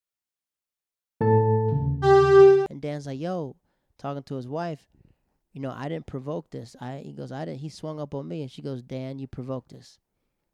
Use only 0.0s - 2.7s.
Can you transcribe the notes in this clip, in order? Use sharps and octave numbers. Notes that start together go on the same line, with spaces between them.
A2 A4 A5
D#2 C#3
G4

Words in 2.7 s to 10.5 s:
And Dan's like, Yo, talking to his wife, you know, I didn't provoke this. I he goes, I didn't. He swung up on me, and she goes, Dan, you provoked this.